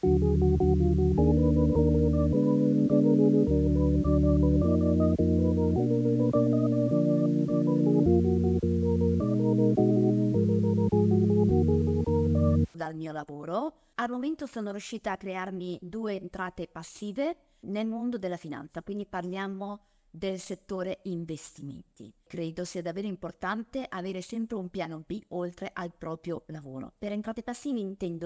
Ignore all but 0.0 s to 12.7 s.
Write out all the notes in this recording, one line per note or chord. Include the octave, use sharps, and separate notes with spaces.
D#2 D3 F#3 F#4
G#4
F#4
D#2 D3 F#3 F#4
F4
F#4
D#2 D#3 A#3 D4 G#4
B4
B4
B4
D#2 D#3 A#3 D4 A#4
A#4
D5
D3 G#3 B3 D4 B4
D3 G#3 B3 D4 D5
A#4
G#4
G#4
D2 D3 F#3 D4 A#4
B4
D2 D3 F#3 D4 D5
D5
B4
F2 F3 A#3 D#4 D5
D5
D#5
F2 F3 A#3 D#4
B4
A#4
B2 A#3 D4 F#4
A#4
A#4
B4
B2 A#3 D4 D5
D#5
D5
D3 F3 A#3 D4
D3 F3 A#3 D4 D5
B4
G#4
F2 F3 A#3 F4
F#4
F#4
F2 F3 A#3
A#4
A#4
B2 G#3 D#4 D5
A#4
A#4
B2 G#3 D#4 F#4
F#4
G#2 F3 G#3 A#4
A#4
A#4
A#4
G#2 F3 G#3 G#4
F#4
G#4
F2 D#3 A#3 F#4
G#4
G#4
F2 D#3 A#3 A#4
D5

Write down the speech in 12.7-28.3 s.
dal mio lavoro. Al momento sono riuscita a crearmi due entrate passive nel mondo della finanza, quindi parliamo del settore investimenti. Credo sia davvero importante avere sempre un piano B oltre al proprio lavoro. Per entrate passive intendo